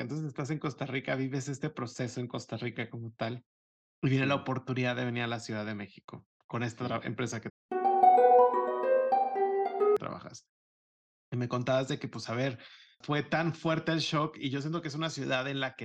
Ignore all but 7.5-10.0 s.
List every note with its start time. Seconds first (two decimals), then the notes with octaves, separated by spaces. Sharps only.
7.71 F#4
7.85 G5
8.03 F#5
8.17 B4
8.38 B5
8.53 F#4
8.67 D#5
8.83 C5
9.12 G5
9.35 G4
9.65 F5
9.80 G#4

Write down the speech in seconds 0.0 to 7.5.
Entonces estás en Costa Rica, vives este proceso en Costa Rica como tal. Y viene la oportunidad de venir a la Ciudad de México con esta empresa que